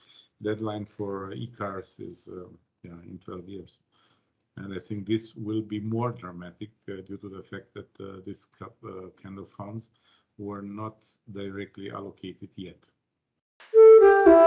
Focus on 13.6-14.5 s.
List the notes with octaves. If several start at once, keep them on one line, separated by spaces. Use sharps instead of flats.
A4
G4
E4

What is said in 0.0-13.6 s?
deadline for e-cars is uh, in 12 years. And I think this will be more dramatic due to the fact that this kind of funds were not directly allocated yet